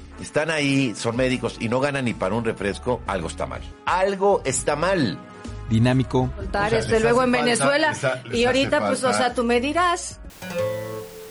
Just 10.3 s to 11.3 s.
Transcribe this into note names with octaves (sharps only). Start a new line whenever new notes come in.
F#3
F3
A2